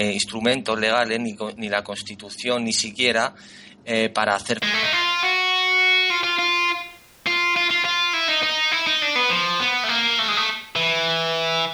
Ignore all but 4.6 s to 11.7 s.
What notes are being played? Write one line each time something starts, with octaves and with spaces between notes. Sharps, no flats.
G#3
A3
D#4
F4
F#4
F4
F4
F4
F4
F4
F4
F4
E4
D#4
D#4
E4
D#4
D4
B3
F3
B3
A3
A#3
A3
G#3
A3
E3